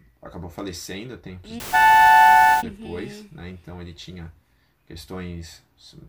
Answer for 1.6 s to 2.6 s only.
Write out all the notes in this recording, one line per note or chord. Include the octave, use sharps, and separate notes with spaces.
F#5 A5